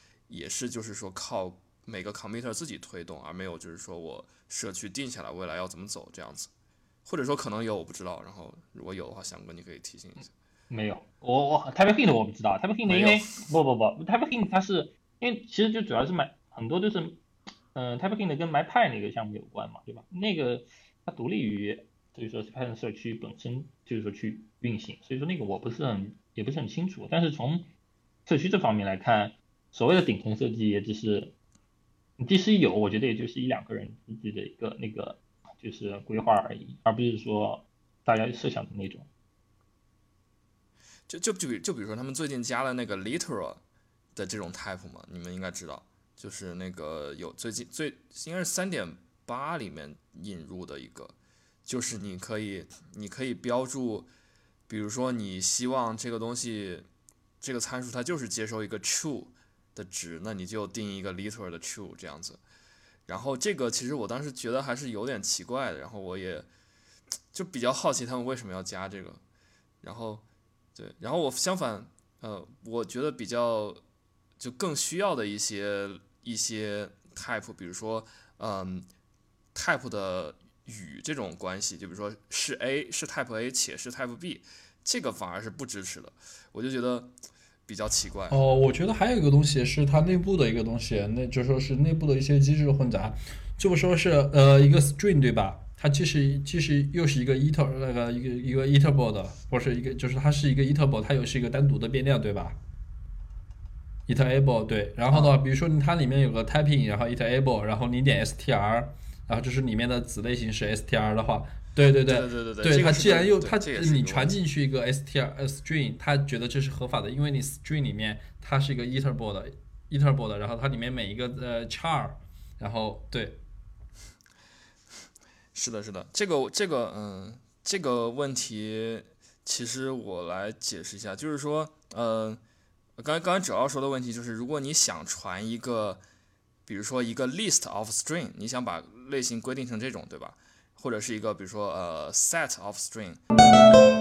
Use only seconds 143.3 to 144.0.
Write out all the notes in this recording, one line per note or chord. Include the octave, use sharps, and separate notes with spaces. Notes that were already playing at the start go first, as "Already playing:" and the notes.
Already playing: B2 A3 D4
F#5
E5
C5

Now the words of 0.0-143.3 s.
也是就是说靠每个 committer 自己推动，而没有就是说我社区定下来未来要怎么走这样子，或者说可能有我不知道，然后如果有的话，翔哥你可以提醒一下。没有，我我 TypeHint 我不知道，TypeHint 因为 不不不，TypeHint 它是因为其实就主要是买很多就是 嗯 TypeHint 跟 MyPy 那个项目有关嘛，对吧？那个它独立于。所以说，Python 社区本身就是说去运行，所以说那个我不是很也不是很清楚。但是从社区这方面来看，所谓的顶层设计也只是，即使有，我觉得也就是一两个人自己的一个那个就是规划而已，而不是说大家设想的那种。就就就比就比如说他们最近加了那个 literal 的这种 type 嘛，你们应该知道，就是那个有最近最应该是三点八里面引入的一个。就是你可以，你可以标注，比如说你希望这个东西，这个参数它就是接收一个 true 的值，那你就定一个 literal 的 true 这样子。然后这个其实我当时觉得还是有点奇怪的，然后我也就比较好奇他们为什么要加这个。然后对，然后我相反，呃，我觉得比较就更需要的一些 一些 type，比如说 嗯 type 的。与这种关系，就比如说是 A 是 Type A 且是 Type B，这个反而是不支持的，我就觉得比较奇怪。哦，我觉得还有一个东西是它内部的一个东西，那就说是内部的一些机制混杂，就说是呃一个 String 对吧？它既是既是又是一个 iter 那个一个一个 iterable 的，或是一个就是它是一个 iterable，它又是一个单独的变量对吧？iterable 对，然后呢，比如说它里面有个 typing，然后 iterable，然后你点 str。然后就是里面的子类型是 str 的话，对对对对对对，它既然又它 你传进去一个 str string，它觉得这是合法的，因为你 string 里面它是一个 iterable 的 iterable 的，然后它里面每一个呃 char，然后对，是的，是的，这个这个嗯，这个问题其实我来解释一下，就是说，呃，刚才刚才主要说的问题就是，如果你想传一个 比如说一个 list of string，你想把类型规定成这种，对吧？或者是一个比如说呃 set of string，